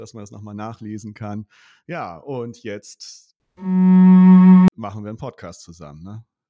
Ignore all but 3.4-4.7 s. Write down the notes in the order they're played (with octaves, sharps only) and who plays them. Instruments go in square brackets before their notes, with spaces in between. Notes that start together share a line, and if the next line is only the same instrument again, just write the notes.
[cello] F#3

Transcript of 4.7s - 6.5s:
machen wir einen Podcast zusammen. Ne?